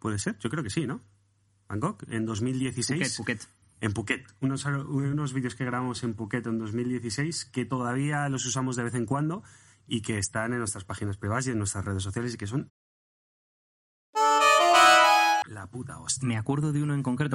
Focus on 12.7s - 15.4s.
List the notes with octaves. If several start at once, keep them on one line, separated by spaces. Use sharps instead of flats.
D4 A4
D5 D#5
F4
E4 D#5 F#5
G#5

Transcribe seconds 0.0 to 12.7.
¿Puede ser? Yo creo que sí, ¿no? Bangkok, en 2016. Phuket, Phuket. En Phuket. Unos, unos vídeos que grabamos en Phuket en 2016 que todavía los usamos de vez en cuando y que están en nuestras páginas privadas y en nuestras redes sociales y que son